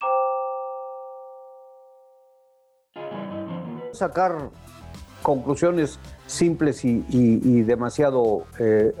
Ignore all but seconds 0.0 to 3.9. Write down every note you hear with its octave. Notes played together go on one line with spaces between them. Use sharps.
C5 G5 A#5 D6 E7
F4 G#4 D#5
C#3 G3 B3 D#4 E4 D5
G2 E4 D#5
D3 F3 C4 D4 C5
D#3 A#3 F4
F#4 B4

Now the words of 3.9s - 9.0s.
sacar conclusiones simples y, demasiado eh,